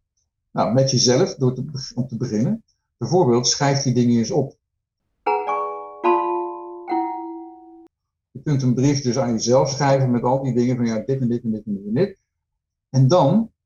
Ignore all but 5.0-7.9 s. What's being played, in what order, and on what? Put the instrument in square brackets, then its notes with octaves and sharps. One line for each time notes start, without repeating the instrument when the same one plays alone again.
[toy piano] D#4 G#4 B4 F#5 G#5 A#5
D5 G#5 C#6
F4 D5 F5 A5 B5 C6
E4 F#5 G5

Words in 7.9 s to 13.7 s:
Je kunt een brief dus aan jezelf schrijven met al die dingen van ja, dit en dit en dit en dit en dit. En dan